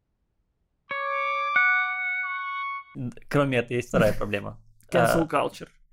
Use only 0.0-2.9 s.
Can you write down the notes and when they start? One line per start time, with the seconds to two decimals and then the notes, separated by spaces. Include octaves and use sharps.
0.91 C#5 D6
1.56 F#5
2.25 C#6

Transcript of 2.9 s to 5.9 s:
Кроме этого, есть вторая проблема. Cancel culture